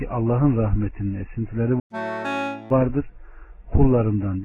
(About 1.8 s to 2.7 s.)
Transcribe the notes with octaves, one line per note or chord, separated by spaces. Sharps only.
A2 F#3 A3
C#4